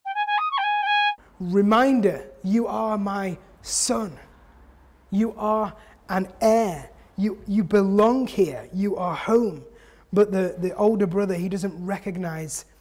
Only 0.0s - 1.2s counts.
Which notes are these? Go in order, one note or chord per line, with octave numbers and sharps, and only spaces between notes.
G5
G#5
G#5
D#6
C#6
G5
G#5
G5
G#5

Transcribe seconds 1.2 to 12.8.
reminder you are my son. You are an heir. You, you belong here. You are home. But the, the older brother, he doesn't recognize